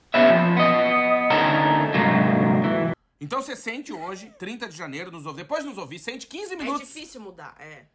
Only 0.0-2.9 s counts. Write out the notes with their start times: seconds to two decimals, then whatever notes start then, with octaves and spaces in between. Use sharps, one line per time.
0.14 B3 C#4 G4 B4 C#5 E5
0.30 F3
0.57 B3 D#5
1.30 D2 C#4 D#4 A4 A#4
1.94 C2 G#2 D3 F#3 A#3
2.64 E3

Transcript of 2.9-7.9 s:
Então você sente hoje, 30 de janeiro, nos ouvir. Depois de nos ouvir, sente 15 é minutos. difícil mudar, é.